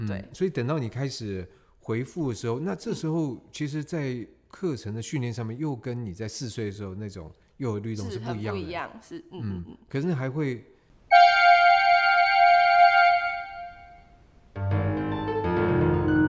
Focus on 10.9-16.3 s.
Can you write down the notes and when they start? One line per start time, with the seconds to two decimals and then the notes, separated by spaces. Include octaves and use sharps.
11.10 F5 G5 C#7
14.56 G2
14.71 G#1
14.97 C4
15.12 A5
15.27 A4
15.44 F2
15.56 G#1
15.69 C3
15.81 D#3
15.93 D#4
16.08 F#6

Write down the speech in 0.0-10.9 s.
对、嗯，所以等到你开始回复的时候，那这时候其实，在课程的训练上面，又跟你在四岁的时候那种幼儿律动是不一样的。不一样，是嗯，嗯。可是还会